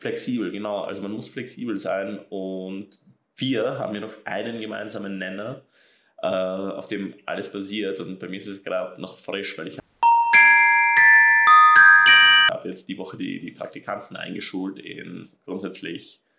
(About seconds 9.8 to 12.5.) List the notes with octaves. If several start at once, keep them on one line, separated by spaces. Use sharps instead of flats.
A#5
G#6 C7 D7
A6 B6
D#6
G6 G#6
A#6 D7 F#7